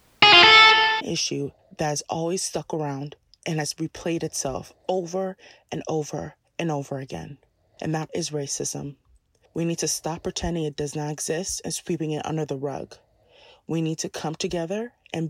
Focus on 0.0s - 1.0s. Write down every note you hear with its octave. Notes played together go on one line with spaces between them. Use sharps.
G#4
F4
A4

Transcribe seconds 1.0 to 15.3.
issue that has always stuck around and has replayed itself over and over and over again, and that is racism. We need to stop pretending it does not exist and sweeping it under the rug. We need to come together and